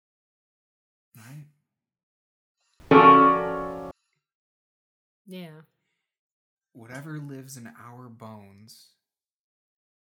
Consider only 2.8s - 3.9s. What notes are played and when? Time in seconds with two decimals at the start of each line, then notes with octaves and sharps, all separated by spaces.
2.91 F3 C#4 F#4 A4 A#4 D5